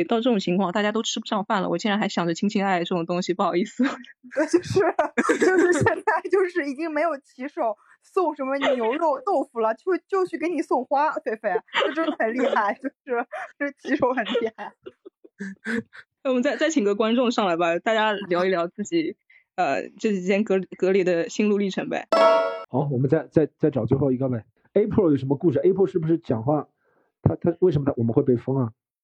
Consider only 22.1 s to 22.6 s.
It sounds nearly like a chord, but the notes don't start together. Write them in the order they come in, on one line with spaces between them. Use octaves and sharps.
E5 C#5 A#4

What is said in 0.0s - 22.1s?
到这种情况，大家都吃不上饭了，我竟然还想着亲亲爱爱这种东西，不好意思。对， 就是就是现在就是已经没有骑手送什么牛肉豆腐了，就就去给你送花，菲菲，这真的很厉害，就是这骑手很厉害。那我们再再请个观众上来吧，大家聊一聊自己呃这几天隔隔离的心路历程呗。